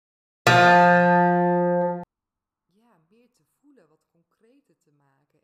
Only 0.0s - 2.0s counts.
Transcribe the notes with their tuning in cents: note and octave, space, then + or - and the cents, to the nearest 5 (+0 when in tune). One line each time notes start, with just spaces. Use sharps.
F3 +15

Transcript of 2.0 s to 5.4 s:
ja, meer te voelen, wat concreter te maken.